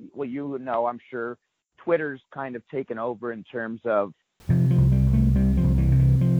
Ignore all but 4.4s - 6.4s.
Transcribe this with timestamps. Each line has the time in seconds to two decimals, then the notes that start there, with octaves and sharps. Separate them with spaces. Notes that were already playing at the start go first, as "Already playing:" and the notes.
4.49 C3 F3
4.70 F3
4.78 C2
4.92 G3
5.07 C2
5.13 A3
5.35 C3 G3
5.57 F3
5.64 C2
5.78 E3
5.92 C3
5.99 E3
6.21 F3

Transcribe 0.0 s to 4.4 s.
well, you know, I'm sure Twitter's kind of taken over in terms of